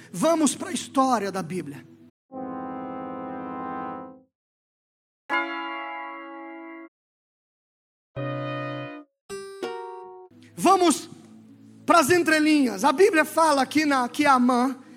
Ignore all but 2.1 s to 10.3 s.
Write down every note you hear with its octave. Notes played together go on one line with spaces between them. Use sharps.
F2 G#2 E3 B3 C4
C#4 E4 F5
C3 D4 F4 B4 C#5 D#5
G4
F#4 A#4